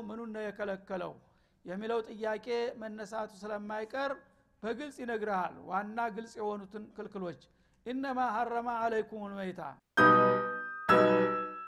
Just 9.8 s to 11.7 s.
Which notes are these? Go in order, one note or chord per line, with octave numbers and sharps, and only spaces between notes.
B1 B2 G3 B3 D#4 D#6 G6
B1 B2 G3 B3 D#4 E6 G#6